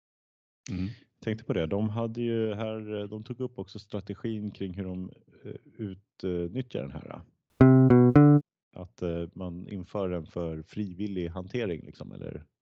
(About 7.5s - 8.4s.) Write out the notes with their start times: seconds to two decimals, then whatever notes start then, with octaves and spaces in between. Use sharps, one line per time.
7.61 C3
7.90 B2
8.16 D3